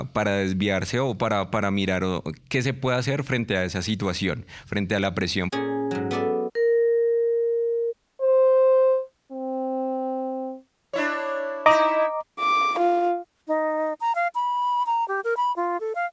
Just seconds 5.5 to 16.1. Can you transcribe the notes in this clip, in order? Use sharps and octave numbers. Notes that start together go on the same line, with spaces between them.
A#2 C#4 G#4
G#2 F#3
B3 A4 D5 E5
A#4
C5
C4
D4 E4 C#5
D#4 E4 D#5 A#5 D6
D6
F4
D#4
A#5
F5
B5
A#5
G4
A#4
B5
F4
A4
F5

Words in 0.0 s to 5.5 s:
para, desviarse o para, para mirar qué se puede hacer frente a esa situación, frente a la presión,